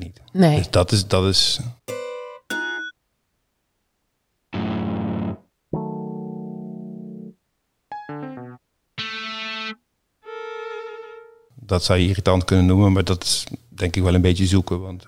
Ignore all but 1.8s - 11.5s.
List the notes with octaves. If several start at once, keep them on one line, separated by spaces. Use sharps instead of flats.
B4 C5 D5
D#4 F4 G#4 F#6
F#2 A2
D#3 F#3 A3
G#5
D3
C4
B2
A3
A4 A#4